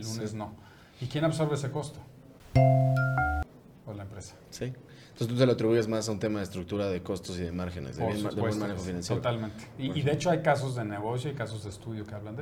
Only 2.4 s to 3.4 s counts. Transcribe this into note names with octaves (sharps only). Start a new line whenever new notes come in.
C3 C5 E5 F5
F6
D2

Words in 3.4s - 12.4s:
Pues la empresa. Sí. Entonces tú te lo atribuyes más a un tema de estructura de costos y de márgenes, de, Por bien- de buen manejo financiero. Totalmente. Y, y de hecho hay casos de negocio y casos de estudio que hablan de